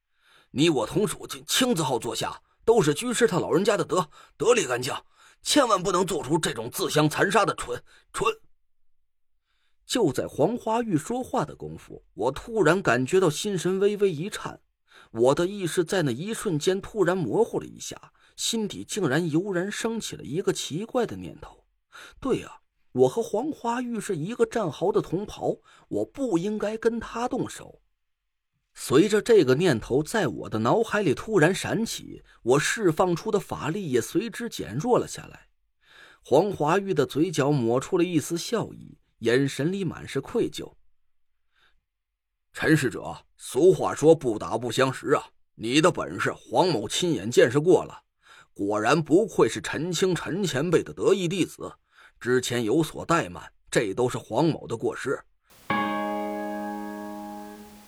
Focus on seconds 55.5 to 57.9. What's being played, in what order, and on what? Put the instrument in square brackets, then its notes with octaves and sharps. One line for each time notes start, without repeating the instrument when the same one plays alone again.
[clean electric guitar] G#3 D#4 G#4 C#5